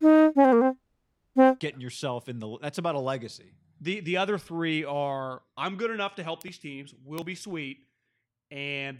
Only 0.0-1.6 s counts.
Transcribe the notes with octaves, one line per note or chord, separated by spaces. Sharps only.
D#4
C#4
C4
A#3
C4
C4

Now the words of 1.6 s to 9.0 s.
getting yourself in the. That's about a legacy. The the other three are I'm good enough to help these teams, will be sweet, and